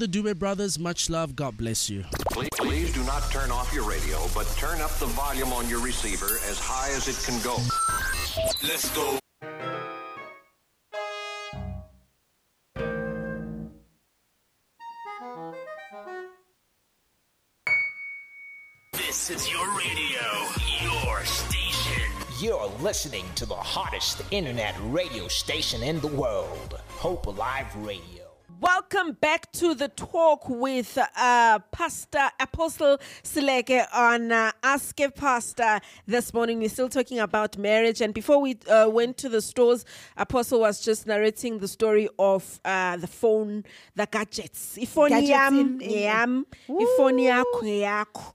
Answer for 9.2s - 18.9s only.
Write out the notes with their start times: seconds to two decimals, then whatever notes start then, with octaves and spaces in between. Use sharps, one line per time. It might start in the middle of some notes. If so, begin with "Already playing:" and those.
9.42 D#3 D#4 F#4 F#5 G5
9.60 C3 E3 A#4 C5 E5 G#6
9.72 F#4 A4 B4 D#6
10.17 D#4 C#5 C#6
10.94 G#4 D#5 E5 C6
11.53 C2 F#2
12.76 A1 D2 A#2 D#3 G4 C5
14.80 A#5
14.91 A#5
15.06 G#4
15.20 B3
15.35 E3
15.52 C5
15.66 D#5
15.78 G5
15.92 G#3
16.07 F#4
17.67 C#7